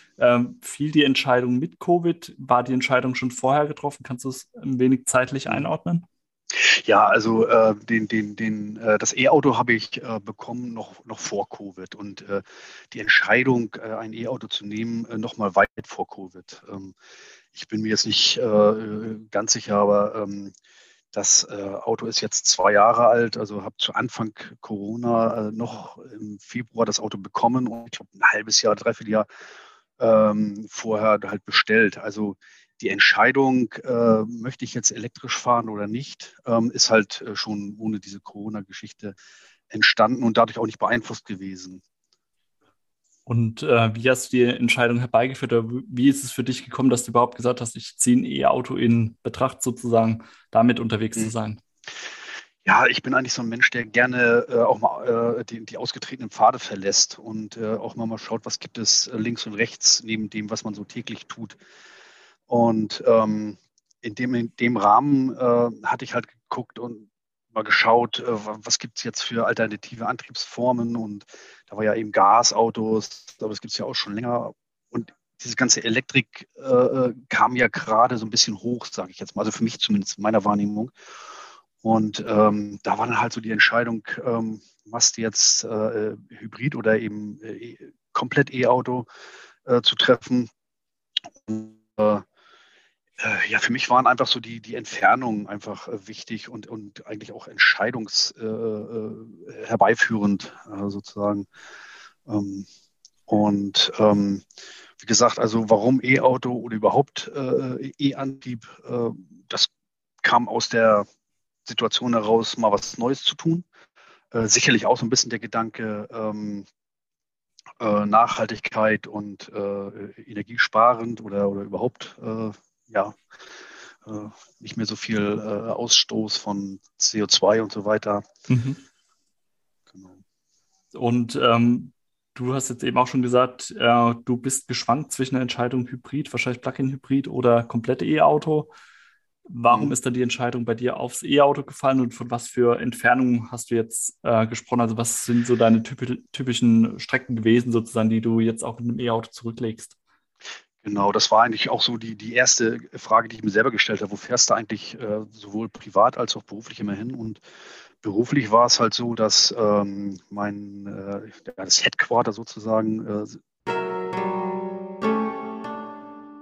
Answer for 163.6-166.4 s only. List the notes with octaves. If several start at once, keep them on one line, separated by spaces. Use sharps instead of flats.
F#3 A#4 E5
F#3 G3
A3 C#4 G4
D4